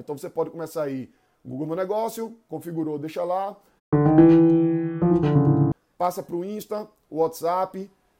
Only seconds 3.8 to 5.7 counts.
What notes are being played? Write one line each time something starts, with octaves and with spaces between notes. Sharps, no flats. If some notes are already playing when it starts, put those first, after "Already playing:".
D3
D#3
E3
F3
E3
D3
C#3
A2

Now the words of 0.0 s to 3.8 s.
Então você pode começar aí, Google Meu Negócio, configurou, deixa lá,